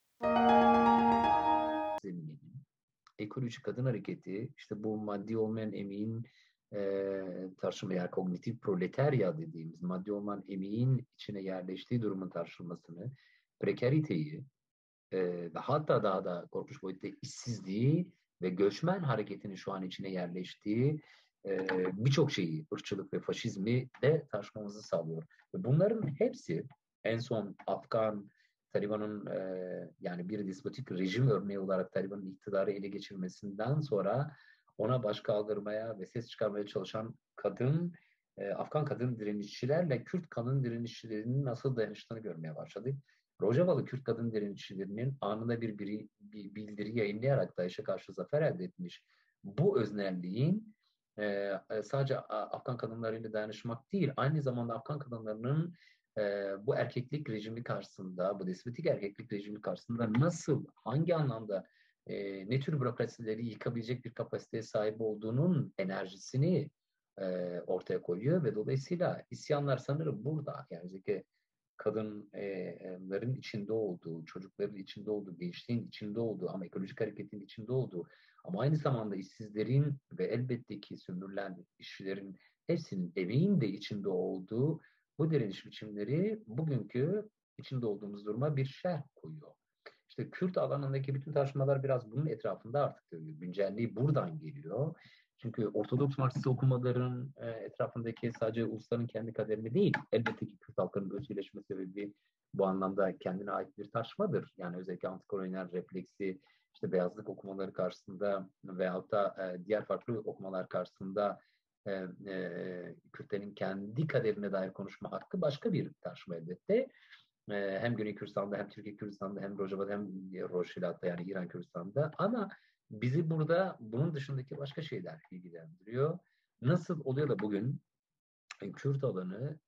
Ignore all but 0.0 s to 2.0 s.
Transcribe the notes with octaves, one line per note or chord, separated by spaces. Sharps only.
A#3 D#5
F#5
G#5
G#5
G#5
A#5
G#5
A#5
D#4 G#5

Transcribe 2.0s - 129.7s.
zemininin ekoloji kadın hareketi, işte bu maddi olmayan emeğin e, tartışma yani kognitif proletarya dediğimiz maddi olmayan emeğin içine yerleştiği durumun tartışılmasını, prekariteyi, e, hatta daha da korkunç boyutta işsizliği ve göçmen hareketinin şu an içine yerleştiği e, birçok şeyi, ırkçılık ve faşizmi de tartışmamızı sağlıyor. Ve bunların hepsi en son Afgan Taliban'ın e, yani bir despotik rejim örneği olarak Taliban'ın iktidarı ele geçirmesinden sonra ona baş kaldırmaya ve ses çıkarmaya çalışan kadın, e, Afgan kadın direnişçilerle Kürt kadın direnişçilerinin nasıl dayanıştığını görmeye başladık. Rojavalı Kürt kadın direnişçilerinin anında bir, bir, bir bildiri yayınlayarak DAEŞ'e karşı zafer elde etmiş bu öznelliğin e, sadece Afgan kadınlarıyla dayanışmak değil, aynı zamanda Afgan kadınlarının e, bu erkeklik rejimi karşısında, bu despotik erkeklik rejimi karşısında nasıl, hangi anlamda e, ne tür bürokrasileri yıkabilecek bir kapasiteye sahip olduğunun enerjisini e, ortaya koyuyor ve dolayısıyla isyanlar sanırım burada. Yani kadınların içinde olduğu, çocukların içinde olduğu, gençliğin içinde olduğu ama ekolojik hareketin içinde olduğu ama aynı zamanda işsizlerin ve elbette ki sömürülen işçilerin hepsinin emeğin de içinde olduğu bu direniş biçimleri bugünkü içinde olduğumuz duruma bir şerh koyuyor. İşte Kürt alanındaki bütün tartışmalar biraz bunun etrafında artık dönüyor. Güncelliği buradan geliyor. Çünkü Ortodoks Marksist okumaların e, etrafındaki sadece ulusların kendi kaderini değil, elbette ki Kürt halkının özgürleşme sebebi bu anlamda kendine ait bir tartışmadır. Yani özellikle antikolonyal refleksi, işte beyazlık okumaları karşısında veyahut da e, diğer farklı okumalar karşısında e, e, Kürtlerin kendi kaderine dair konuşma hakkı başka bir tartışma elbette. E, hem Güney Kürdistan'da hem Türkiye Kürdistan'da hem Rojava'da hem Rojhilat'ta yani İran Kürdistan'da ama bizi burada bunun dışındaki başka şeyler ilgilendiriyor. Nasıl oluyor da bugün Kürt alanı